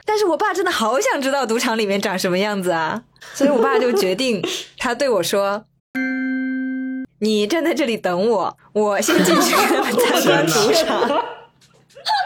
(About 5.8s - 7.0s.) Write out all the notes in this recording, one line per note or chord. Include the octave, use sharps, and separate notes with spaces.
C4 G6 C7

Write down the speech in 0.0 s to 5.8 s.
但是我爸真的好想知道赌场里面长什么样子啊，所以我爸就决定，他对我说